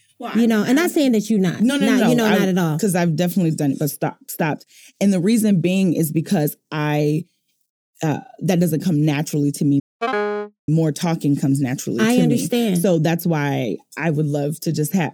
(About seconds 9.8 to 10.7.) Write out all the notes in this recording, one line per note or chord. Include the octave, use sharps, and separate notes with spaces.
A#3
C4
G#3